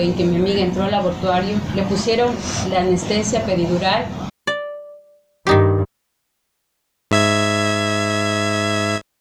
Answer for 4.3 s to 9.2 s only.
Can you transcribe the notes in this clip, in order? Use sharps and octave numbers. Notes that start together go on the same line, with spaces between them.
D5
G2 D#3 D#4 G4
G#2 E5 G#6